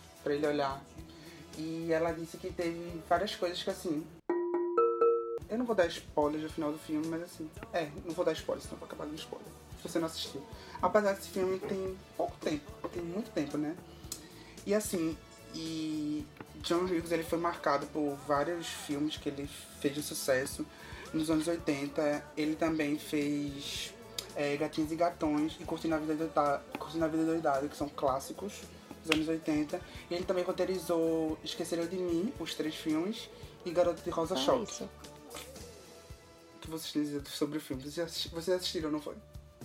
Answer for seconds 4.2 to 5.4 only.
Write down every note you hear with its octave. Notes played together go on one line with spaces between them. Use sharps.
F4
F4
A#4
A#4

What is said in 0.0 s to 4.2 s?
pra ele olhar. E ela disse que teve várias coisas que, assim,